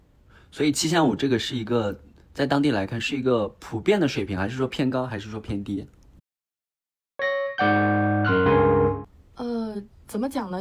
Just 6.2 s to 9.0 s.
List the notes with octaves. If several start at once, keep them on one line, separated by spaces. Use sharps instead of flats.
C#5 A#6
G#2 D5 F#5 G6
F#2 C6 F6 F#6
C#2 G2 C#3 A#4 G#5 C6